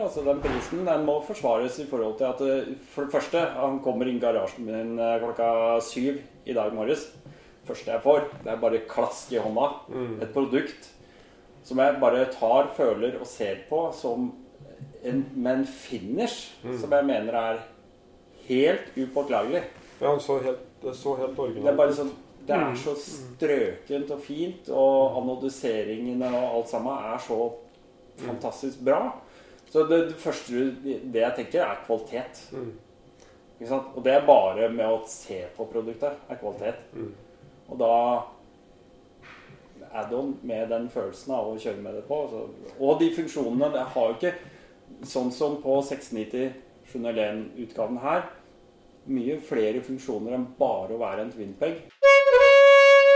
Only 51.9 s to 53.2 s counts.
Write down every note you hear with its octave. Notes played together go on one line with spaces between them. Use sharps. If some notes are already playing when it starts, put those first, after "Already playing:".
C#5
C#5
B4
C#5